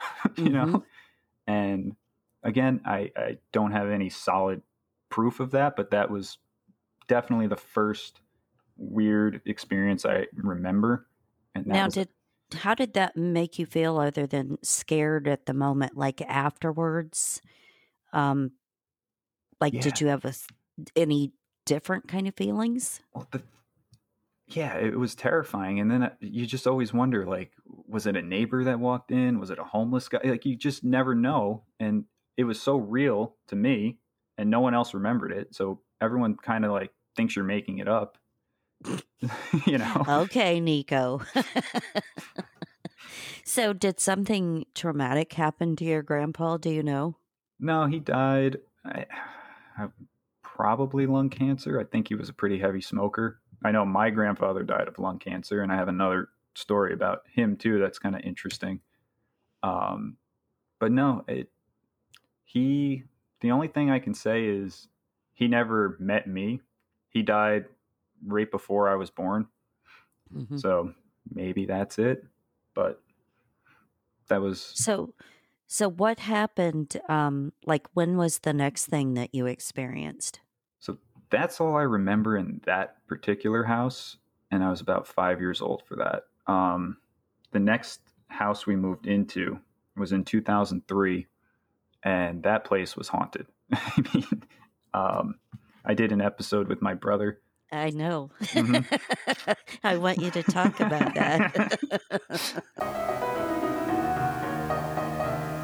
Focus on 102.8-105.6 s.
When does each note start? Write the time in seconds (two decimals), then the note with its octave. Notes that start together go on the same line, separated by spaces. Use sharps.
102.81 C#2 D#5
102.95 E5
103.08 B2 D#5
103.22 B4
103.35 C#2 E4
103.49 D#4
103.62 B2 D#4
103.76 E4
103.89 D#2 F#4
104.02 F#4
104.16 D#3 F#4
104.43 D#2 C#5
104.70 D#3 D#5
104.97 D#2 D#5
105.20 D#5
105.24 D#3 E5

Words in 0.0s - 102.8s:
you mm-hmm. know and again I, I don't have any solid proof of that but that was definitely the first weird experience i remember and now did how did that make you feel other than scared at the moment like afterwards? Um like yeah. did you have a, any different kind of feelings? Well the, yeah it was terrifying and then uh, you just always wonder like was it a neighbor that walked in? Was it a homeless guy? Like you just never know and it was so real to me and no one else remembered it so everyone kind of like thinks you're making it up you know. Okay, Nico. so, did something traumatic happen to your grandpa? Do you know? No, he died. I, I, probably lung cancer. I think he was a pretty heavy smoker. I know my grandfather died of lung cancer, and I have another story about him too. That's kind of interesting. Um, but no, it. He. The only thing I can say is he never met me. He died right before I was born. Mm-hmm. So maybe that's it. But that was so. So what happened? Um, like when was the next thing that you experienced? So that's all I remember in that particular house, and I was about five years old for that. Um, the next house we moved into was in 2003, and that place was haunted. I mean, um, I did an episode with my brother I know. Mm-hmm. I want you to talk about that.